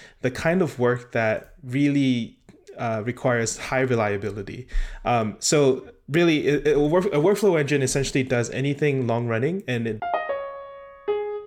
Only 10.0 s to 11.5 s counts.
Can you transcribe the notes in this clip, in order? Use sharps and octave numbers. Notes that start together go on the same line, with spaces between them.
F5
D#5
C#5
G#4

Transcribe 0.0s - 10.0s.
the kind of work that really uh, requires high reliability. Um, so really, it, it, a workflow engine essentially does anything long running, and it